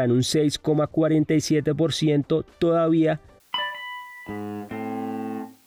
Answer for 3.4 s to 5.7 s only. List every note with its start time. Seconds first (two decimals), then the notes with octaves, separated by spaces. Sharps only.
3.54 D5 B5
3.75 B5
4.29 G#2
4.71 A2 C4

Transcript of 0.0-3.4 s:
en un 6,47%, todavía